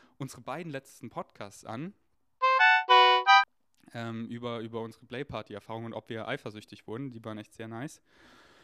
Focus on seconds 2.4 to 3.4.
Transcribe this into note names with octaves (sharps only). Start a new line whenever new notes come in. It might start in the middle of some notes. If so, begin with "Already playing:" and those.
C5
F#5 A5
F#4 B4
G5 B5 D#6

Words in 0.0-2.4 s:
unsere beiden letzten Podcasts an.